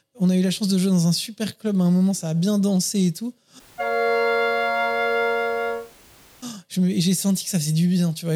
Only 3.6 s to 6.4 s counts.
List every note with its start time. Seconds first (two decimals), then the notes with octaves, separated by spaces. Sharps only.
3.80 A#3 A#4 C#5 F5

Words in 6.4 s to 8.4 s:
J'ai senti que ça faisait du bien, tu vois.